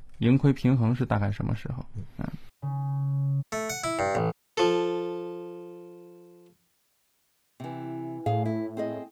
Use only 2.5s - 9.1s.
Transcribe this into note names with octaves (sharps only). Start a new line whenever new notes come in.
C#3
A3
F#5
E4
G2
A1
F3 A4
C3 E3
A2 G#4 F5
E4
C4 G#4 D#5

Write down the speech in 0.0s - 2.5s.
盈亏平衡是大概什么时候？嗯，